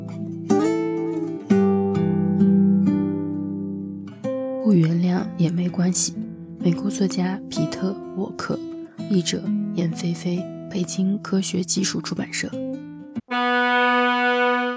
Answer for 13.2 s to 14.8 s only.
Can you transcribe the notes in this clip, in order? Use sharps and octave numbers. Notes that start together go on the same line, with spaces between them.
B3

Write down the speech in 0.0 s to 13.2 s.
不原谅也没关系。美国作家皮特·沃克，译者闫菲菲，北京科学技术出版社。